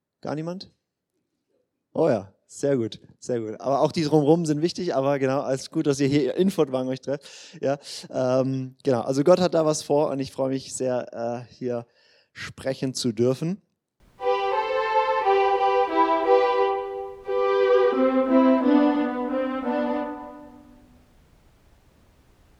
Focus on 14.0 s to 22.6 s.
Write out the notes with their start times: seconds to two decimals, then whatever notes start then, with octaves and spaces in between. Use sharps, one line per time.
14.22 G4 B4
14.55 A4 C5
15.23 G4 B4
15.58 G4 B4
15.91 E4 G4
16.26 G4 B4
17.27 G4 B4
17.95 C4
18.29 C4 E4
18.63 B3 D4
18.98 B3
19.30 C4
19.65 B3 D4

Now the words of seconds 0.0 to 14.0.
Gar niemand? Oh ja, sehr gut, sehr gut. Aber auch die drumherum sind wichtig, aber genau, alles gut, dass ihr hier in Furtwang euch trefft. Ja, ähm, genau, also Gott hat da was vor und ich freue mich sehr, äh, hier sprechen zu dürfen.